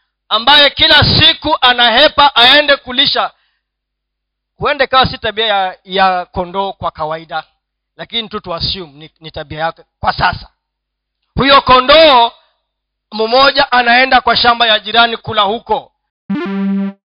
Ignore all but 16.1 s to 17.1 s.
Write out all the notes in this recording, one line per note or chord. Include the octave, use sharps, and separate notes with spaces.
G3
D4
F4
G3